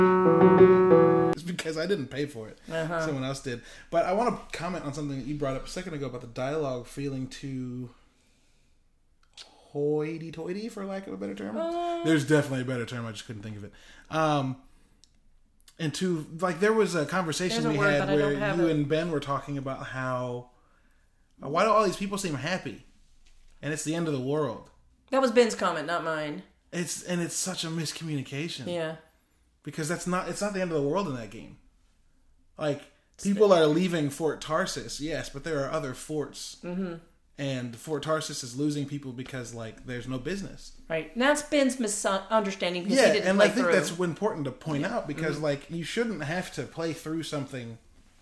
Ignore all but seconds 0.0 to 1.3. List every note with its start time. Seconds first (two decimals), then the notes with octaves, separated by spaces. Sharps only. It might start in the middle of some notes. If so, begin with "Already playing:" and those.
Already playing: F#3
0.25 E3
0.41 F#3
0.58 F#3
0.90 E3